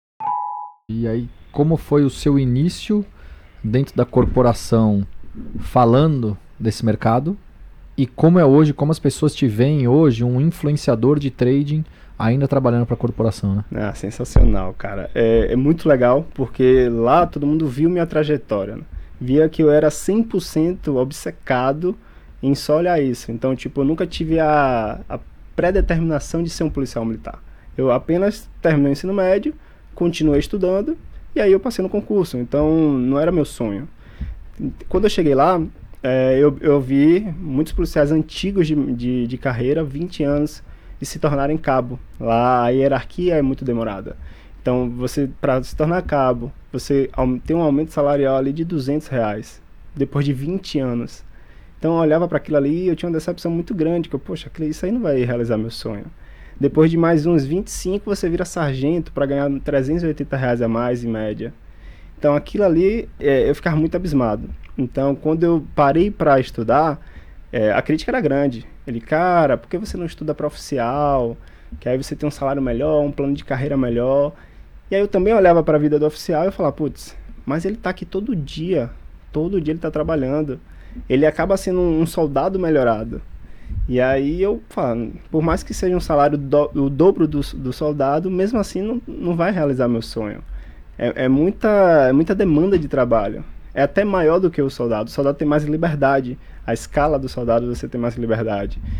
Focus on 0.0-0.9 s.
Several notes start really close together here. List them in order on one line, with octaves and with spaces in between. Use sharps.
A5 G#5 B5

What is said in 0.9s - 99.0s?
E aí, como foi o seu início dentro da corporação falando desse mercado? E como é hoje, como as pessoas te veem hoje, um influenciador de trading ainda trabalhando para a corporação, né? Ah, sensacional, cara. É, é muito legal porque lá todo mundo viu minha trajetória. né? Via que eu era 100% obcecado em só olhar isso. Então, tipo, eu nunca tive a, a pré-determinação de ser um policial militar. Eu apenas terminei o ensino médio, continuei estudando e aí eu passei no concurso. Então, não era meu sonho. Quando eu cheguei lá, é, eu, eu vi muitos policiais antigos de, de, de carreira, 20 anos, de se tornarem cabo. Lá a hierarquia é muito demorada. Então, você para se tornar cabo, você tem um aumento salarial ali de 200 reais, depois de 20 anos. Então, eu olhava para aquilo ali e eu tinha uma decepção muito grande, que eu, poxa, isso aí não vai realizar meu sonho. Depois de mais uns 25, você vira sargento para ganhar 380 reais a mais em média. Então, aquilo ali, é, eu ficava muito abismado. Então, quando eu parei para estudar, é, a crítica era grande. Ele, cara, por que você não estuda para oficial? Que aí você tem um salário melhor, um plano de carreira melhor. E aí eu também olhava para a vida do oficial e falava, putz, mas ele tá aqui todo dia. Todo dia ele tá trabalhando. Ele acaba sendo um, um soldado melhorado. E aí eu falo, por mais que seja um salário do, o dobro do, do soldado, mesmo assim não, não vai realizar meu sonho. É, é muita, é muita demanda de trabalho. É até maior do que o soldado. O soldado tem mais liberdade. A escala do soldado você tem mais liberdade.